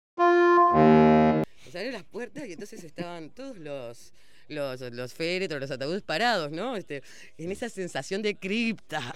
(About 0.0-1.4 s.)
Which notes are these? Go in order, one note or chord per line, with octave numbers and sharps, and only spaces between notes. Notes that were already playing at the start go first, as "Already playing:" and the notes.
F4
D#2